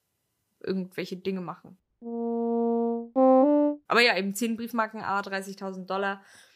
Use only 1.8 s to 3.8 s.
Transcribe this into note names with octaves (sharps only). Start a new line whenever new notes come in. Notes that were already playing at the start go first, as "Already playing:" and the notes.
A#3
C4
D4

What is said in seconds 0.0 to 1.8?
irgendwelche Dinge machen.